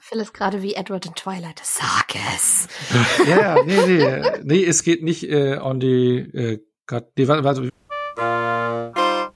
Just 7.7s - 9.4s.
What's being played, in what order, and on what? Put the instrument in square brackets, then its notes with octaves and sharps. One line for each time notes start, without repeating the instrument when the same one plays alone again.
[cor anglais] D5
[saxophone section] A#2 [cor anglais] F4
[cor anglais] G3 [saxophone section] D#4 F4 C5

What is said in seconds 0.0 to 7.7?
Phil ist gerade wie Edward in Twilight. Sag es. ja, nee, nee, nee, es geht nicht äh, on the äh, God, nee, warte, warte,